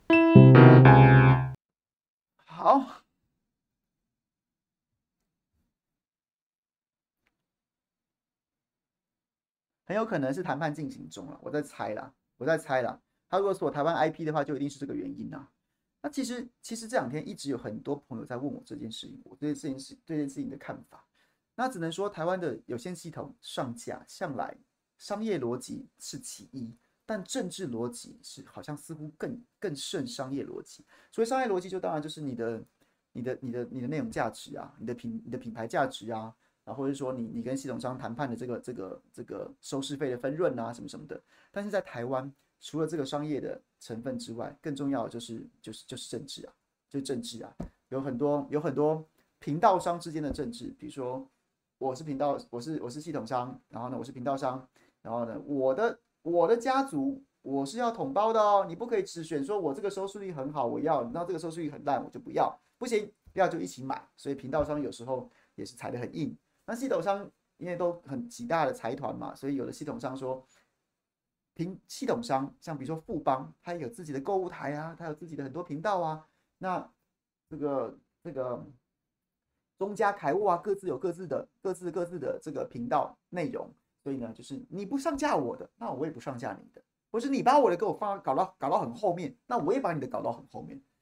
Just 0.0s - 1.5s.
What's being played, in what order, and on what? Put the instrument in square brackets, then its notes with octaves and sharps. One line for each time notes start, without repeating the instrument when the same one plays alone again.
[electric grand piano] E4 E7
[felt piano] C3
[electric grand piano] B2 D#3 E4
C#2 G#5